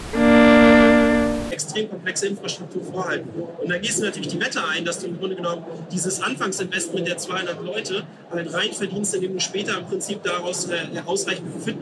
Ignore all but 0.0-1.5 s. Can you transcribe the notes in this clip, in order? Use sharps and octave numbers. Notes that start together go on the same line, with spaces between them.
A#3 D4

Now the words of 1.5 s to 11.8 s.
extrem komplexe Infrastruktur vorhalten. Und da gehst du natürlich die Wette ein, dass du im Grunde genommen dieses Anfangsinvestment der 200 Leute halt rein verdienst, indem du später im Prinzip daraus äh, ausreichend Profit